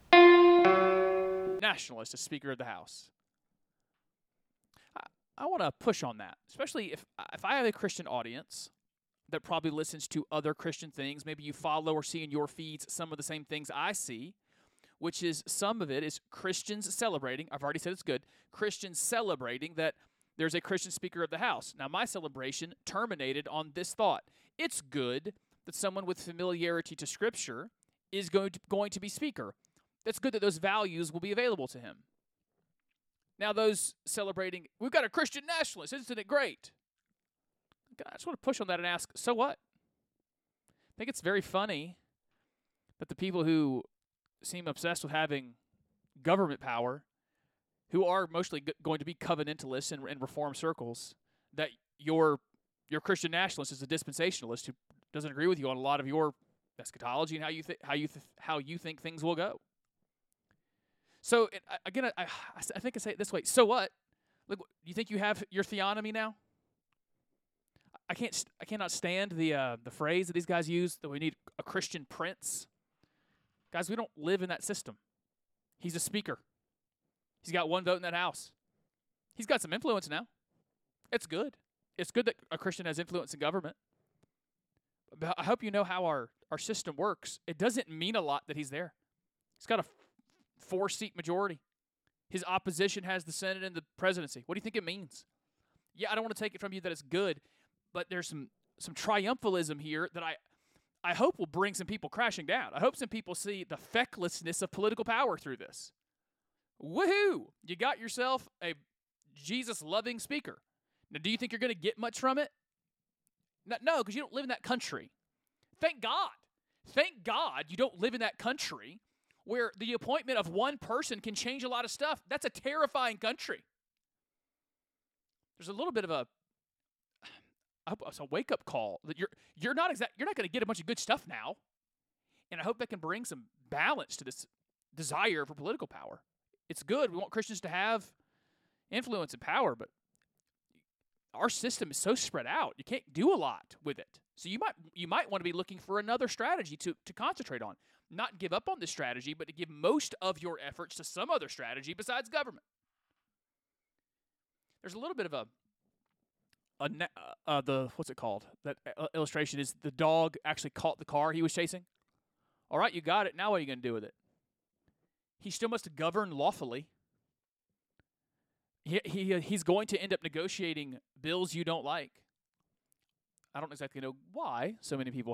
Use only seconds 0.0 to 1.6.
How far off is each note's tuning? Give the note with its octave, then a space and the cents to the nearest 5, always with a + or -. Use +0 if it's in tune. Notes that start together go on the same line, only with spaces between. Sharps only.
F4 +0
F#3 +30